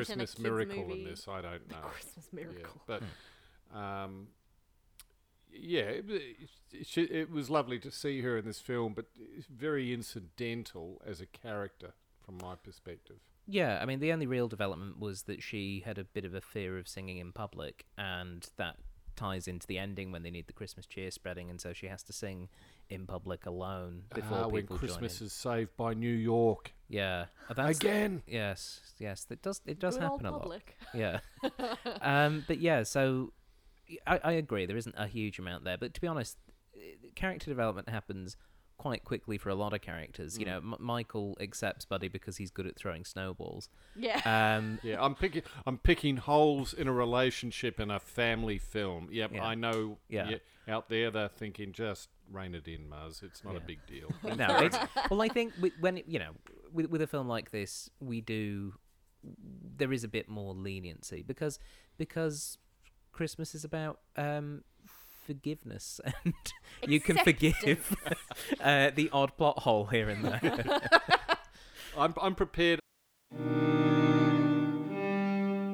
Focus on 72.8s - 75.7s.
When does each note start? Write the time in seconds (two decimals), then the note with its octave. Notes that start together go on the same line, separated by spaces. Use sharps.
73.34 B2 D#3 D4
74.88 G3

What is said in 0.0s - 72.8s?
Christmas kids' miracle movie. in this. I don't the know. Christmas Yeah, miracle. but um, yeah, it, it, it was lovely to see her in this film, but very incidental as a character from my perspective. Yeah, I mean, the only real development was that she had a bit of a fear of singing in public, and that ties into the ending when they need the Christmas cheer spreading, and so she has to sing in public alone before Ah, when Christmas join in. is saved by New York Yeah, Uh, that's again. yes, yes, it does it does Good old happen a lot. Yeah, um, but yeah, so I, I agree. There isn't a huge amount there, but to be honest, character development happens quite quickly for a lot of characters. You know, M- Michael accepts Buddy because he's good at throwing snowballs. Yeah. Um, Yeah, I'm picking. I'm picking holes in a relationship in a family film. Yep, Yeah. I know. Yeah. Yeah. out there they're thinking, just rein it in, Mars. It's not Yeah. a big deal. no, it's, well, I think with, when it, you know, with with a film like this, we do there is a bit more leniency because because Christmas is about um, forgiveness and you can forgive uh, the odd plot hole here and there. I'm I'm prepared.